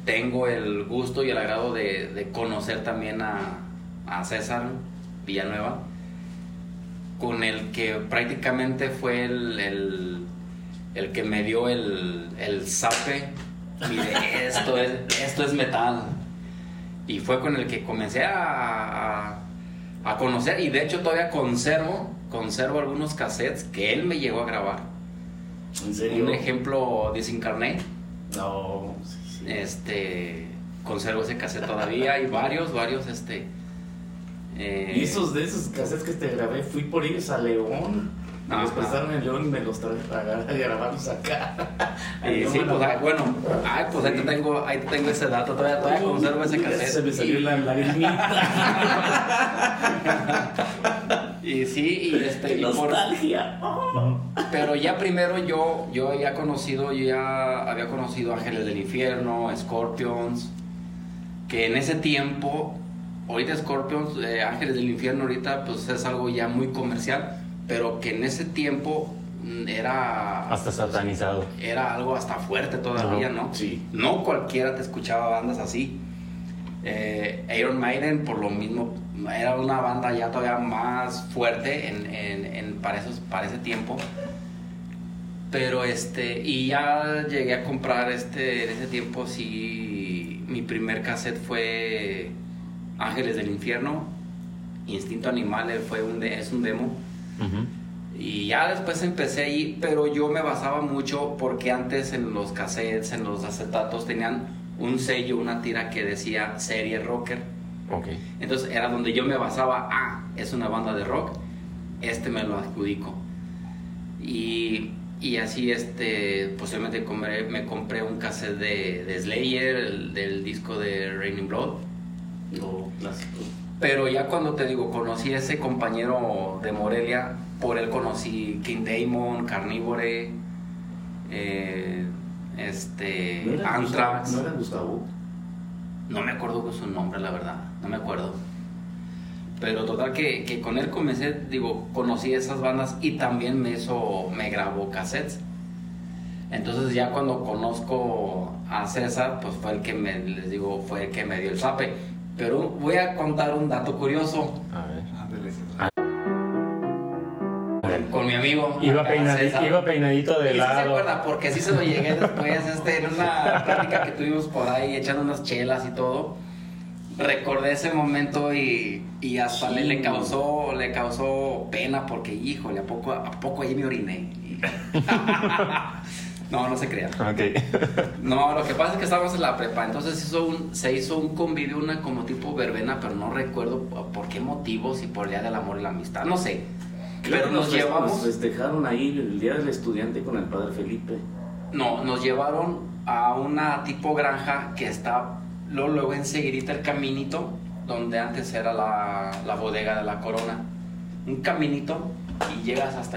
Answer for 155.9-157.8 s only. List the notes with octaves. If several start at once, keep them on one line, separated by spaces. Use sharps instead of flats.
E2 F#4
G3
E3
C#3 F4
E2
G3
E4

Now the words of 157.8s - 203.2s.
ver. Con mi amigo. Iba, acá, peinadi- César. iba peinadito de Y sí se lado. acuerda, porque sí se lo llegué después, este, en una plática que tuvimos por ahí, echando unas chelas y todo. Recordé ese momento y, y hasta le, le causó, le causó pena porque, híjole, ¿a poco, a poco ahí me oriné? No, no se crea. Ok. No, lo que pasa es que estábamos en la prepa, entonces hizo un, se hizo un convivio, una como tipo verbena, pero no recuerdo por qué motivos y por el Día del Amor y la Amistad, no sé. Creo Pero que nos llevamos... nos festejaron ahí el Día del Estudiante con el Padre Felipe. No, nos llevaron a una tipo granja que está luego, luego enseguidita el caminito donde antes era la, la bodega de la corona. Un caminito y llegas hasta